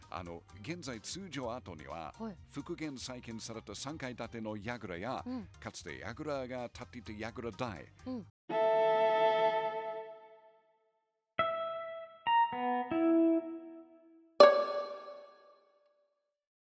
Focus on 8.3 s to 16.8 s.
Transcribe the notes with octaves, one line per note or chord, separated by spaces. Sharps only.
A4 E5
E5
A#5
B3
E4
C#5 D5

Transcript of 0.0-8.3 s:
あの現在通常後には、はい。復元再建された3階建ての櫓や、うん。かつて櫓が建っていた櫓台、うん。